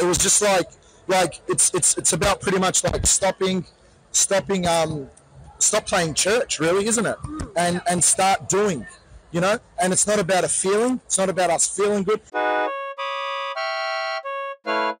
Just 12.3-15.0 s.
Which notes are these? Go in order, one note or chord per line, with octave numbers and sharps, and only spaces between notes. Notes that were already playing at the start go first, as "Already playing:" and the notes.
D#4 F#4 G#4 B4
C#5
C#5 B5 D6 D#6
E5 G5 C#6 F6
C#5
A3 E4 B4 C#5 F5 F6